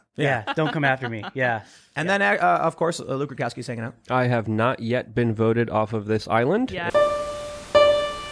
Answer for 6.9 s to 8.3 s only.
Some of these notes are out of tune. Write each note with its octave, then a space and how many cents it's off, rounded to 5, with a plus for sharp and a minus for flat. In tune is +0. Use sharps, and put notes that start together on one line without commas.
D5 +5
D5 -5